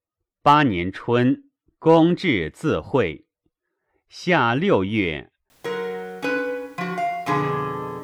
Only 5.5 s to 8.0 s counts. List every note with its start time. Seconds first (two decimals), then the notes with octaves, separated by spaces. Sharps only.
5.64 F#3 A#4
6.22 C#4 B4
6.78 F3 F#4
6.98 F5
7.26 F2 B2 D3 G#4